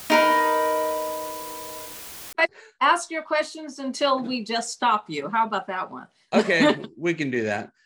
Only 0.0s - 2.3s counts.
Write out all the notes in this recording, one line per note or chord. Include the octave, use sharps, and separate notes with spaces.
D#4 A#4 B4